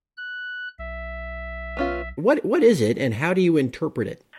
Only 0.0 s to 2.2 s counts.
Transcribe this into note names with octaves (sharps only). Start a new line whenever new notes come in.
F#6
B1 E5
B3 C#4 F4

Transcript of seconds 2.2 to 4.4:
What what is it, and how do you interpret it?